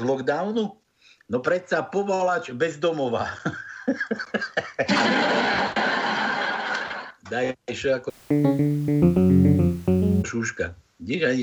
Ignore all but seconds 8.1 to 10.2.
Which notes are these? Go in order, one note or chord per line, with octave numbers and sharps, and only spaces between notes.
D3
C#3 C#4
D3
D3
F2 F3
F#2 F#3
C#3
D3
F2 F3
F#2 F#3
G#3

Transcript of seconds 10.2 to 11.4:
šúška. Vidíš, ani